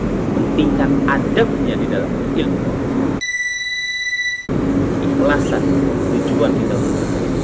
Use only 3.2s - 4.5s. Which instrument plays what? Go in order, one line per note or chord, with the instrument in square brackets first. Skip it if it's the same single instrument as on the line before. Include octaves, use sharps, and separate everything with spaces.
[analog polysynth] B6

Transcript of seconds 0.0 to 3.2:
pentingkan adabnya di dalam ilmu.